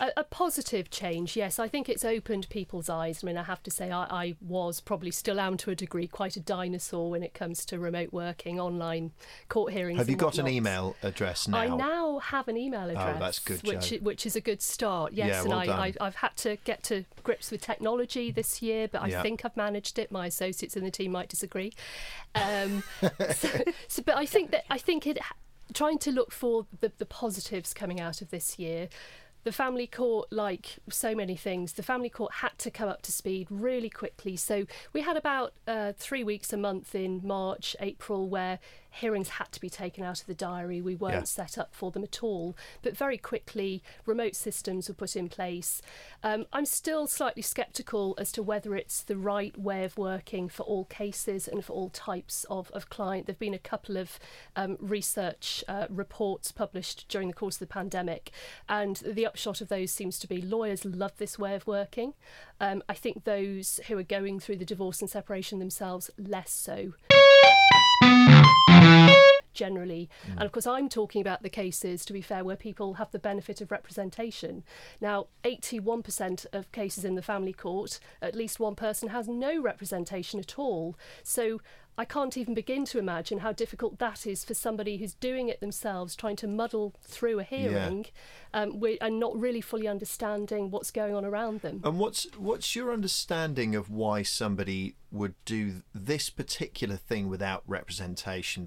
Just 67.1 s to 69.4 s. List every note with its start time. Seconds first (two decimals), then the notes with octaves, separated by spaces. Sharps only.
67.11 C#5
67.43 G5
67.72 B5
68.02 B3
68.28 D2
68.44 C6
68.68 F2
68.81 E3
69.08 C#5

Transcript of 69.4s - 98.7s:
generally. Mm. And of course, I'm talking about the cases, to be fair, where people have the benefit of representation. Now, 81% of cases in the family court, at least one person has no representation at all. So I can't even begin to imagine how difficult that is for somebody who's doing it themselves, trying to muddle through a hearing um, and not really fully understanding what's going on around them. And what's what's your understanding of why somebody would do this particular thing without representation?